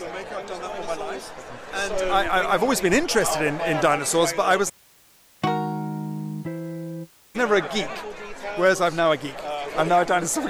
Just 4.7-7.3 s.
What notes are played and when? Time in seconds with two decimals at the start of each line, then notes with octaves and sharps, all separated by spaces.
5.43 D#3 G#3 D#4 F#4 A#4
6.45 E3 E4 C5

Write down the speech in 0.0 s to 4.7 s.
filmmaker. I've done that all my life, and I, have always been interested in, in dinosaurs, but I was